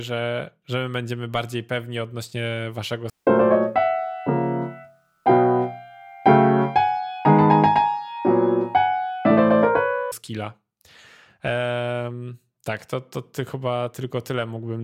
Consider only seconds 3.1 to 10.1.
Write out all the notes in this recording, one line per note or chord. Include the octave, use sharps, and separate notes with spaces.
A#2 F#3 A3 A#4 C5
C5 D5
C#5 D#5
E5 F#5
C#3 F3 A#3
B2 F#3 B3 F5 G5
C#3 F#3 A3 F5 G5
F#5 G#5
D#3 G#3 B3 G#5 A#5
A5 B5
G#5 A#5
G#5 A#5
G#5 A#5
A#2 F#3 B3
F#5 G#5
A2 E3 A3 D5 E5
C5 D5
C5 D5
A#4 C5
B4 C#5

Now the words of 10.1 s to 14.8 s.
skilla. Tak, to, to ty chyba tylko tyle mógłbym